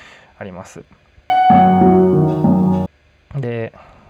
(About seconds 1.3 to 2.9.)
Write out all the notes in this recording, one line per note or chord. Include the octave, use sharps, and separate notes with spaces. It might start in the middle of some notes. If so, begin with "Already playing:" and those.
Already playing: F#5
F#2
F#3
D#3
F#2